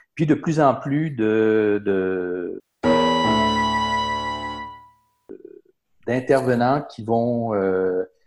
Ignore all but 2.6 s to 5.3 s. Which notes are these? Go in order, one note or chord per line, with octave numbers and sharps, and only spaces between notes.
E2 A#4 C#5 B5
D2 A2 E5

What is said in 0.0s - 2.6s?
Puis de plus en plus de,